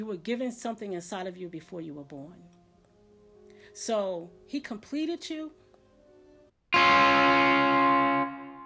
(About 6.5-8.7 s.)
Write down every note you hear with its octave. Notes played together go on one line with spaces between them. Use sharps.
C#4 F4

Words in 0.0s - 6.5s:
You were given something inside of you before you were born. So he completed you